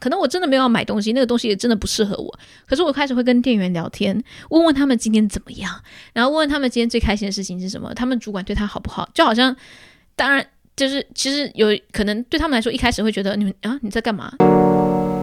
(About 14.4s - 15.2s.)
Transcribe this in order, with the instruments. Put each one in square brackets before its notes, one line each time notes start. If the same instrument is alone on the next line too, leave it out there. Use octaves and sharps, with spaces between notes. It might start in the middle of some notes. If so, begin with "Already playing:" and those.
Already playing: [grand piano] D3 F#3 A#3 D4